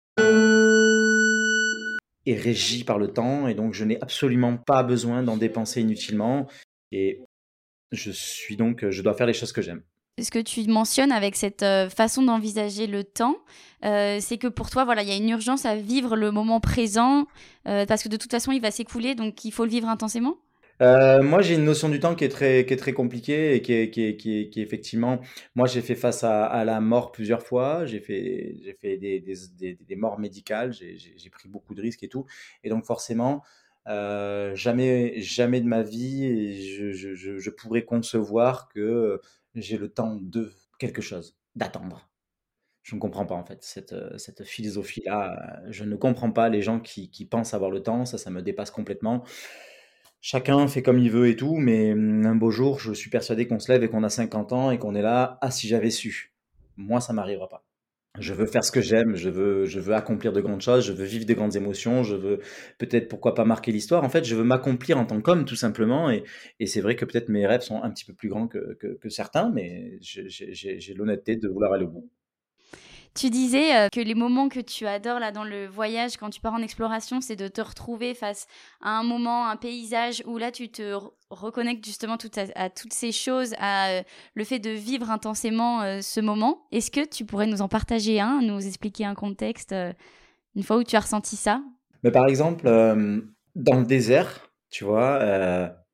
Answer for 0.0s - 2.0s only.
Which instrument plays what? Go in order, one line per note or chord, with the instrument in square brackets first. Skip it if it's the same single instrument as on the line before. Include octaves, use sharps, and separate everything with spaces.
[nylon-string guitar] A3 [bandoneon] F#6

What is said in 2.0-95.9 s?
est régie par le temps et donc je n'ai absolument pas besoin d'en dépenser inutilement et je suis donc, je dois faire les choses que j'aime. Ce que tu mentionnes avec cette euh, façon d'envisager le temps, euh, c'est que pour toi, voilà, il y a une urgence à vivre le moment présent, euh, parce que de toute façon, il va s'écouler, donc il faut le vivre intensément. Moi, j'ai une notion du temps qui est très, qui est très compliquée et qui est, qui est, qui est, effectivement. Moi, j'ai fait face à, la mort plusieurs fois. J'ai fait, j'ai fait des, des, morts médicales. J'ai, pris beaucoup de risques et tout. Et donc, forcément, jamais, jamais de ma vie, je, je, je pourrais concevoir que j'ai le temps de quelque chose, d'attendre. Je ne comprends pas en fait cette, euh, cette philosophie-là. Je ne comprends pas les gens qui, qui pensent avoir le temps. Ça, ça me dépasse complètement. Chacun fait comme il veut et tout, mais hum, un beau jour, je suis persuadé qu'on se lève et qu'on a 50 ans et qu'on est là. Ah, si j'avais su. Moi, ça m'arrivera pas. Je veux faire ce que j'aime, je veux, je veux accomplir de grandes choses, je veux vivre de grandes émotions, je veux peut-être pourquoi pas marquer l'histoire. En fait, je veux m'accomplir en tant qu'homme, tout simplement. Et, c'est vrai que peut-être mes rêves sont un petit peu plus grands que, que, que certains, mais j'ai l'honnêteté de vouloir aller au bout. Tu disais euh, que les moments que tu adores là dans le voyage, quand tu pars en exploration, c'est de te retrouver face à un moment, un paysage où là tu te re- reconnectes justement tout à, toutes ces choses, à euh, le fait de vivre intensément euh, ce moment. Est-ce que tu pourrais nous en partager un, nous expliquer un contexte, une fois où tu as ressenti ça? Mais par exemple, dans le désert, tu vois,